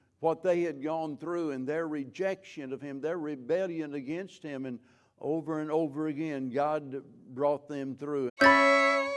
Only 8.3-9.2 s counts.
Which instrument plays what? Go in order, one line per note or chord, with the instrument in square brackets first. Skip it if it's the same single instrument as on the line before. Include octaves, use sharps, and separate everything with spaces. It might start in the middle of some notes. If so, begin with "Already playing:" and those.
[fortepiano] C#4 B5 [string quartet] C#5 [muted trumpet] E5 [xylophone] G6 A6